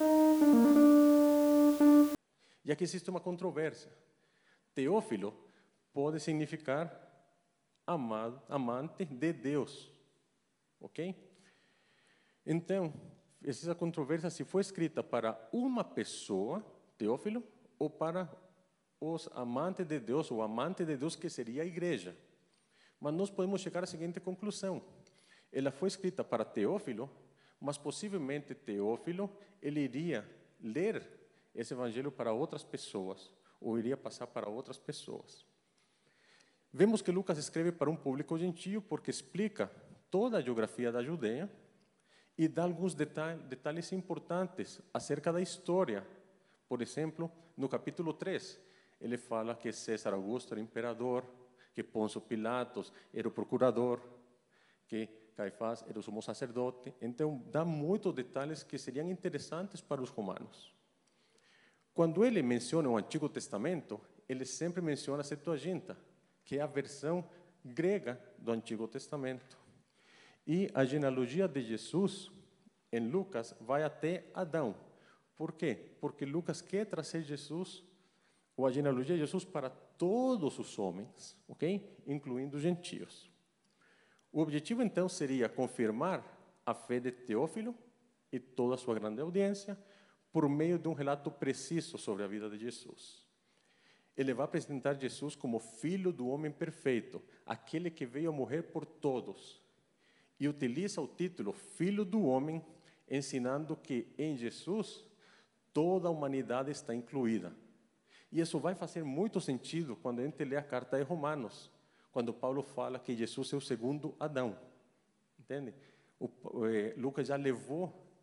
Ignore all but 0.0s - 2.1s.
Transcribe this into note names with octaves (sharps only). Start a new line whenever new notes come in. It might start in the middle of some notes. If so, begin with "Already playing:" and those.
Already playing: D#4
D4
A#3
D4
D4
D4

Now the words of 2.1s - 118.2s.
E aqui existe uma controvérsia. Teófilo pode significar amado, amante de Deus. Ok? Então, essa controvérsia se foi escrita para uma pessoa, Teófilo, ou para os amantes de Deus, o amante de Deus que seria a igreja. Mas nós podemos chegar à seguinte conclusão: ela foi escrita para Teófilo, mas possivelmente Teófilo ele iria ler esse evangelho para outras pessoas ou iria passar para outras pessoas. Vemos que Lucas escreve para um público gentio porque explica toda a geografia da Judeia e dá alguns detalhes importantes acerca da história. Por exemplo, no capítulo 3, ele fala que César Augusto era imperador, que Pôncio Pilatos era o procurador, que Caifás era o sumo sacerdote. Então, dá muitos detalhes que seriam interessantes para os romanos. Quando ele menciona o Antigo Testamento, ele sempre menciona a Septuaginta, que é a versão grega do Antigo Testamento. E a genealogia de Jesus, em Lucas, vai até Adão. Por quê? Porque Lucas quer trazer Jesus, ou a genealogia de Jesus, para todos os homens, ok? Incluindo os gentios. O objetivo, então, seria confirmar a fé de Teófilo e toda a sua grande audiência por meio de um relato preciso sobre a vida de Jesus. Ele vai apresentar Jesus como filho do homem perfeito, aquele que veio morrer por todos. E utiliza o título Filho do Homem, ensinando que em Jesus toda a humanidade está incluída. E isso vai fazer muito sentido quando a gente lê a carta de Romanos, quando Paulo fala que Jesus é o segundo Adão. Entende? O, eh, Lucas já levou